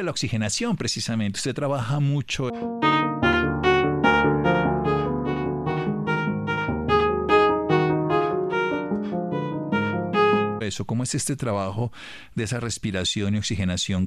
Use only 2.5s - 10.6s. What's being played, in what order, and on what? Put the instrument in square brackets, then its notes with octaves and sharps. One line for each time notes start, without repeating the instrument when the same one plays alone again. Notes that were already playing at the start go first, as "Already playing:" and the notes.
Already playing: [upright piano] A#3
A#3
[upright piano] D3 [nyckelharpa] D#4
[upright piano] A#3
[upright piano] D#2 [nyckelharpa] F4
[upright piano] D3
[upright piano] D3 [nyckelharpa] F#4
[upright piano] D3
[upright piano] D2 [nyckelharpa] A#4
[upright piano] D3
[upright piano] F3 [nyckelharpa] A#4
[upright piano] D2
[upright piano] D3 [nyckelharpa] G#4
[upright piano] B3
[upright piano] D3 [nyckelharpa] F#4
[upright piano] D3
[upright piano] D#3 [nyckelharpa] F#4
[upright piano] G#3
[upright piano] D#3 [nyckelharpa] A#4
[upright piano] G#2
[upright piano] D#3 [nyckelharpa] A#4
[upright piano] D#2
[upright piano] D#2 [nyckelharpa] G#4
[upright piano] F#3
[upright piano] D#4 [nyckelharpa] G#4
[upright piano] D#4
[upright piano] D#3 [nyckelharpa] F#4
[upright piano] D#4
[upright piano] F4 [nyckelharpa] G#4
[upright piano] F#3
[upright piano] F#3 [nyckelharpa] A#4
[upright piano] D4
G#3
F3
[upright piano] D3 [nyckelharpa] B4
[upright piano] D#4
[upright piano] G#2 [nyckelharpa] A#4
[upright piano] F3
[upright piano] G#2 [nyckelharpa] G#4
[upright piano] G#2